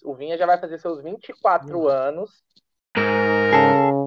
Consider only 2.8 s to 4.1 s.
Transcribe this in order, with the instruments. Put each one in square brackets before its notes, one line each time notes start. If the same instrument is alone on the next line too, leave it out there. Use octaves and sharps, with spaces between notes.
[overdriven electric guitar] G#2 [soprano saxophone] A#4
[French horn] C#3 [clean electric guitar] G#4 A4